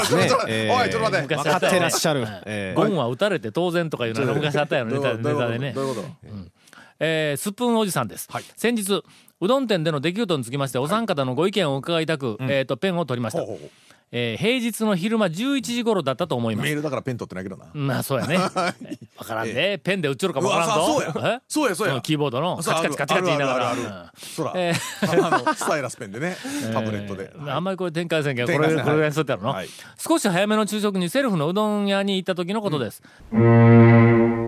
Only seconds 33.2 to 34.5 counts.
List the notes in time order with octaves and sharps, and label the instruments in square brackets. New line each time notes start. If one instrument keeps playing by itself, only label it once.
[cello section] A#2